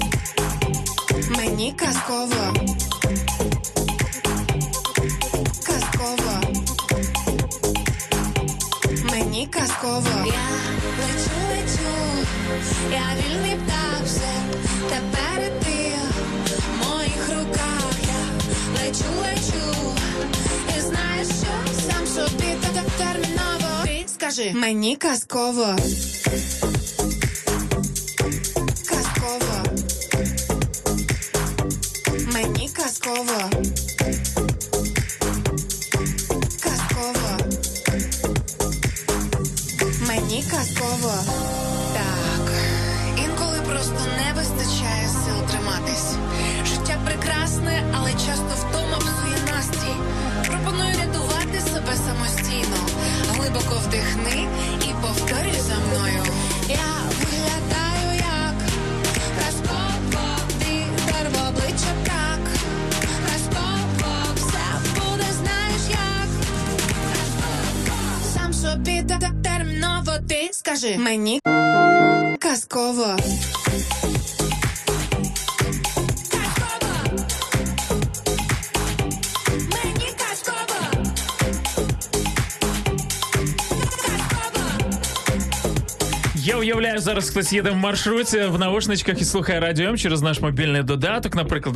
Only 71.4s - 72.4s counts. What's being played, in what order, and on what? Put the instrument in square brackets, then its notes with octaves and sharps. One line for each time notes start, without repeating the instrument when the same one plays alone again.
[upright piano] D#3 [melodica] F5
[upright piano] G#3 F4 G#4
D#3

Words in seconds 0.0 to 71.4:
Мені казково. Казково. Мені казково. Я лечу, лечу, я вільний птах все тепер ти скажи. Мені казково мені